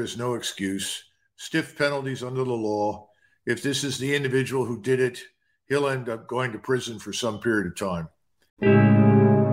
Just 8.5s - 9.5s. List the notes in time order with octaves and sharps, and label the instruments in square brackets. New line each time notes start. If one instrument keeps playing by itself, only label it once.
[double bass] A2 C#3 [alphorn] G#3 [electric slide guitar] E4 G4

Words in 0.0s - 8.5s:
is no excuse stiff penalties under the law. If this is the individual who did it, he'll end up going to prison for some period of time.